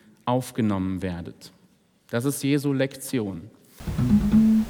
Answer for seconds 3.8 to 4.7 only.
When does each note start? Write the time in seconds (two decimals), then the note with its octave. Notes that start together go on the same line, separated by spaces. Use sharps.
3.87 D#3
3.98 B2
4.09 G#3
4.20 G#3
4.32 A3